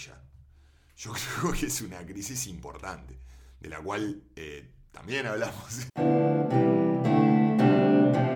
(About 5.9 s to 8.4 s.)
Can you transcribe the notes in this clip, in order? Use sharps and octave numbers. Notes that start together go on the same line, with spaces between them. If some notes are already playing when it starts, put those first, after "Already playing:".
D2 D3 F3 B3 E4
C3 E3 G3
F2 D3 A3 E4
D2 C3 G3 D4
C3 F3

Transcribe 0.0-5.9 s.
ya. Yo creo que es una crisis importante, de la cual eh, también hablamos